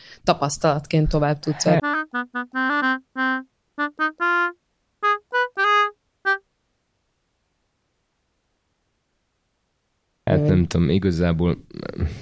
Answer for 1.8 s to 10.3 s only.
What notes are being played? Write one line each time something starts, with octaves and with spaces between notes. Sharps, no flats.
D4
D#4
B3
B3
C4
D4
C4
C4
D4
D#4
F4
G#4
B4
G4
G#4
G4